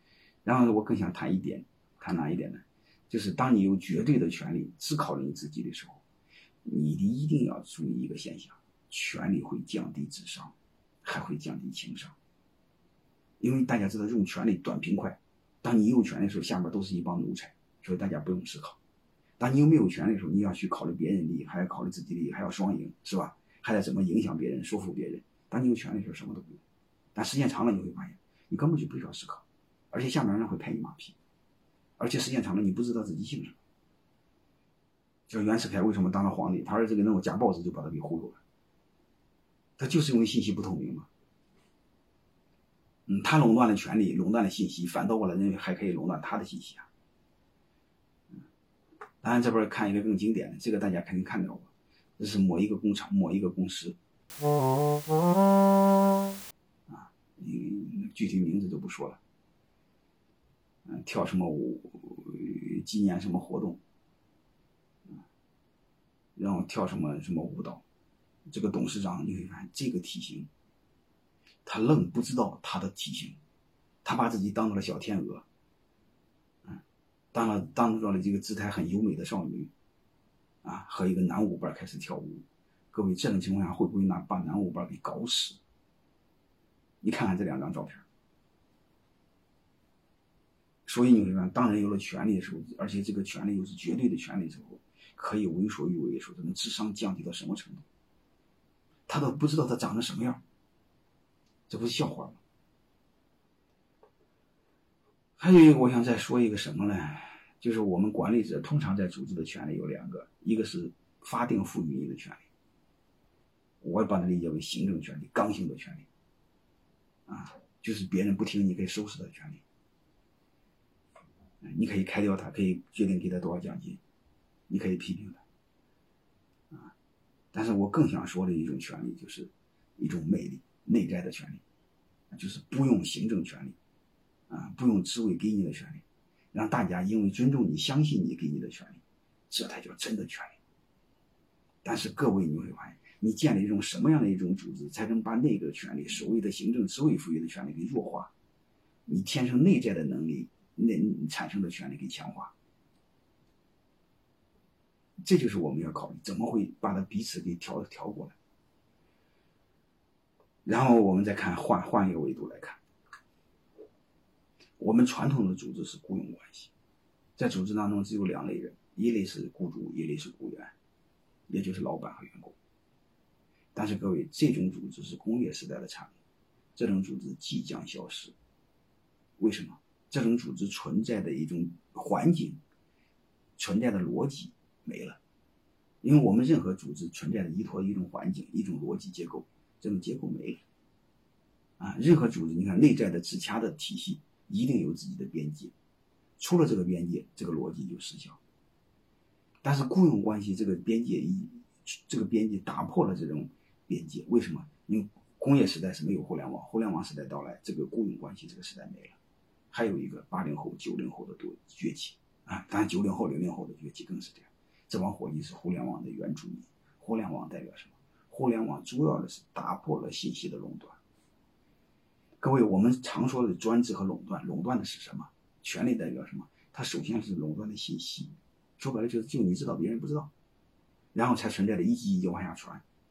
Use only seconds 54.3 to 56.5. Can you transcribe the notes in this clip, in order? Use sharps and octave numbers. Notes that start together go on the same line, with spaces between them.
D3
C3
D3
D#3
F3
G3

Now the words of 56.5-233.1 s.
啊，具体名字就不说了，嗯，跳什么舞，纪念什么活动，然后跳什么什么舞蹈，这个董事长你会发现这个体型，他愣不知道他的体型，他把自己当做了小天鹅，嗯，当了当做了这个姿态很优美的少女。啊，和一个男舞伴开始跳舞，各位这种情况下会不会拿把男舞伴给搞死？你看看这两张照片。所以你会发现，当人有了权利的时候，而且这个权利又是绝对的权利之后，可以为所欲为的时候，他的智商降低到什么程度？他都不知道他长成什么样，这不是笑话吗？还有一个，我想再说一个什么呢？就是我们管理者通常在组织的权利有两个，一个是法定赋予你的权利，我把它理解为行政权利、刚性的权利，啊，就是别人不听你可以收拾他的权利，你可以开掉他，可以决定给他多少奖金，你可以批评他，啊，但是我更想说的一种权利就是一种魅力、内在的权利，就是不用行政权利，啊，不用职位给你的权利。让大家因为尊重你、相信你给你的权利，这才叫真的权利。但是各位，你会发现，你建立一种什么样的一种组织，才能把那个权利，所谓的行政职位赋予的权利给弱化？你天生内在的能力，那产生的权利给强化？这就是我们要考虑，怎么会把它彼此给调调过来？然后我们再看，换换一个维度来看。我们传统的组织是雇佣关系，在组织当中只有两类人，一类是雇主，一类是雇员，也就是老板和员工。但是各位，这种组织是工业时代的产物，这种组织即将消失。为什么？这种组织存在的一种环境，存在的逻辑没了。因为我们任何组织存在的依托一种环境、一种逻辑结构，这种结构没了。啊，任何组织，你看内在的自洽的体系。一定有自己的边界，出了这个边界，这个逻辑就失效。但是雇佣关系这个边界一这个边界打破了这种边界，为什么？因为工业时代是没有互联网，互联网时代到来，这个雇佣关系这个时代没了。还有一个八零后、九零后的多崛起啊，当然九零后、零零后的崛起更是这样。这帮伙计是互联网的原住民。互联网代表什么？互联网主要的是打破了信息的垄断。各位，我们常说的专制和垄断，垄断的是什么？权力代表什么？它首先是垄断的信息，说白了就是就你知道，别人不知道，然后才存在的一级一级往下传，